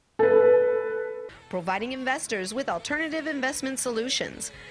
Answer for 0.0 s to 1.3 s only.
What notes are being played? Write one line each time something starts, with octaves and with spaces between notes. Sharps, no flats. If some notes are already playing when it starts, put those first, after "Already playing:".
A4 B4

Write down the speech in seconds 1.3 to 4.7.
providing investors with alternative investment solutions.